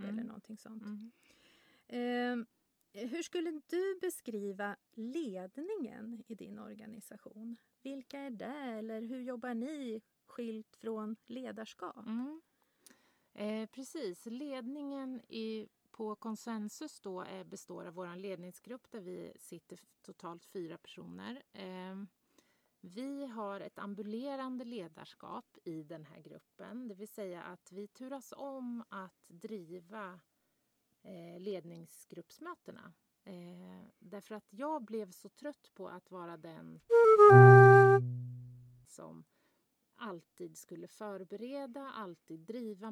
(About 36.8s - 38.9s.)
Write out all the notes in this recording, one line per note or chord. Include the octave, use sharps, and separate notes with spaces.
A#4
A4
G#4
B2 G4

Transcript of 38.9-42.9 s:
som alltid skulle förbereda, alltid driva